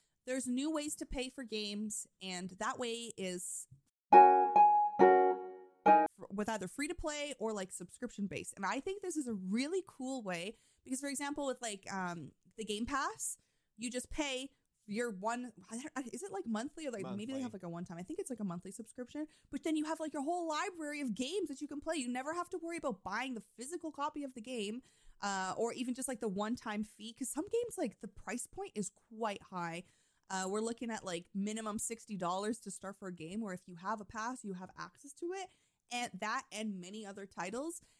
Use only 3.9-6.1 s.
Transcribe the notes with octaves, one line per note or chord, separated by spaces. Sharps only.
C#4 F#4 A#4 G#5
G#5
C#4 F#4 A#4
D#4 A#4 G#5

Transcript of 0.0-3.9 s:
there's new ways to pay for games, and that way is